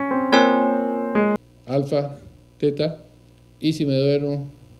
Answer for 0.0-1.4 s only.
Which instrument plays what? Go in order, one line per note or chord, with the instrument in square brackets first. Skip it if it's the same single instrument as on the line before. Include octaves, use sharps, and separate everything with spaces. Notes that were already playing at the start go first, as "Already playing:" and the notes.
Already playing: [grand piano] C#4
C4
[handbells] A#3 F4 A#4 C#5 G#5 [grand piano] C4
[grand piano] G#3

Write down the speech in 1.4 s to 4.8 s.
alfa, teta, y si me duermo,